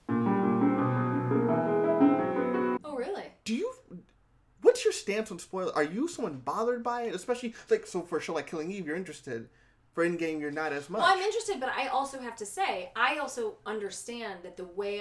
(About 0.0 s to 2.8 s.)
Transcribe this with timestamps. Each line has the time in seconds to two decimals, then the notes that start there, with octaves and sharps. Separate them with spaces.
0.09 A#2
0.26 G3
0.43 A#2
0.61 C4
0.78 B2
0.96 F#3
1.13 B2
1.31 A#3
1.49 E3
1.66 G#3
1.84 E4
2.00 C4
2.19 F#3
2.36 B3
2.54 F#4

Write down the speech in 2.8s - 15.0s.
Oh, really? Do you? What's your stance on spoilers? Are you someone bothered by it? Especially like so for a show like Killing Eve, you're interested. For Endgame, you're not as much. Well, I'm interested, but I also have to say, I also understand that the way